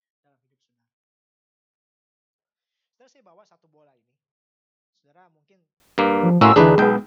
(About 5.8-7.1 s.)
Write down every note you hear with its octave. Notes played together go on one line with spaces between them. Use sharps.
G2 A#3
F3
A2 A#3 C#4 F#4 A#5 C6 E6
D2 D3 E3 D4 D#4 G#4 B4
B1 G#3 B3 G5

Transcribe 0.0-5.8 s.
dalam hidup saudara. Saudara saya bawa satu bola ini. Saudara mungkin